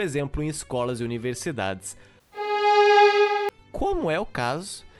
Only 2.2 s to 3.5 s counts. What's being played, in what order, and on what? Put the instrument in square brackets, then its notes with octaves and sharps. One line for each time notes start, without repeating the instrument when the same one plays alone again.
[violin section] G#4